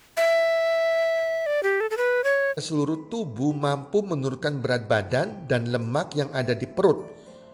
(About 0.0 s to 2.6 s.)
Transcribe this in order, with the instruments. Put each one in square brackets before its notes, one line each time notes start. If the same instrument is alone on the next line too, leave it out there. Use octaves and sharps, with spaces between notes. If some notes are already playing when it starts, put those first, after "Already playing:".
[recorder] E5
D5
G4
A4
A4
B4
C#5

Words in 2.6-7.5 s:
seluruh tubuh mampu menurunkan berat badan dan lemak yang ada di perut,